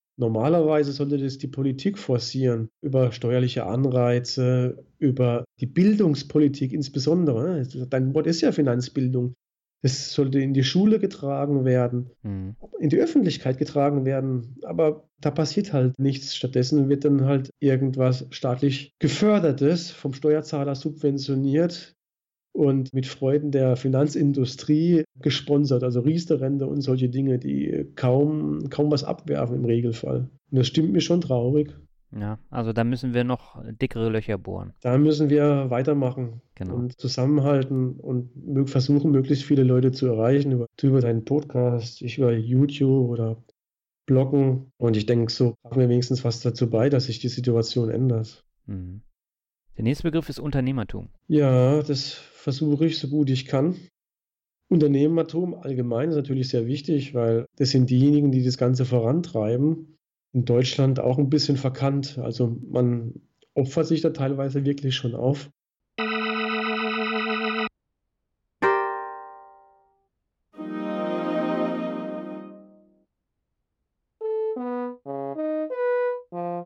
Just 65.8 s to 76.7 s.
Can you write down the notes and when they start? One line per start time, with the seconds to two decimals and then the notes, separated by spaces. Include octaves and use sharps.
65.98 A3 F#5 B5 D#6 E6
68.62 G4 A#4 C5 D5
70.56 F3 G3 A#3 C4 D#4 D#5
74.21 A4
74.57 B3
75.06 C#3
75.36 D#4
75.71 B4
76.33 F3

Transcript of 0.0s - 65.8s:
Normalerweise sollte das die Politik forcieren, über steuerliche Anreize, über die Bildungspolitik insbesondere. Dein Wort ist ja Finanzbildung. Es sollte in die Schule getragen werden, mhm. in die Öffentlichkeit getragen werden. Aber da passiert halt nichts. Stattdessen wird dann halt irgendwas staatlich gefördertes vom Steuerzahler subventioniert und mit Freuden der Finanzindustrie gesponsert. Also Riester-Rente und solche Dinge, die kaum, kaum was abwerfen im Regelfall. Und das stimmt mir schon traurig. Ja, also da müssen wir noch dickere Löcher bohren. Da müssen wir weitermachen Genau. und zusammenhalten und versuchen, möglichst viele Leute zu erreichen über, über deinen Podcast, ich über YouTube oder Bloggen. Und ich denke, so tragen wir wenigstens was dazu bei, dass sich die Situation ändert. Mhm. Der nächste Begriff ist Unternehmertum. Ja, das versuche ich so gut ich kann. Unternehmertum allgemein ist natürlich sehr wichtig, weil das sind diejenigen, die das Ganze vorantreiben. In Deutschland auch ein bisschen verkannt. Also man opfert sich da teilweise wirklich schon auf